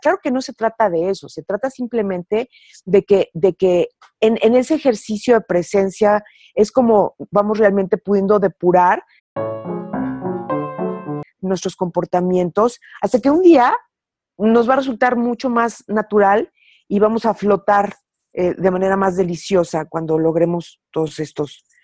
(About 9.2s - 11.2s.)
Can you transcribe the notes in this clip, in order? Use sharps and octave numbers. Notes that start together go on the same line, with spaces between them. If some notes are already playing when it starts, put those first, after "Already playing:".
A2 C#5
F3 G#3
C2
A#2 F#3
D3 C5
F#3 A3
D3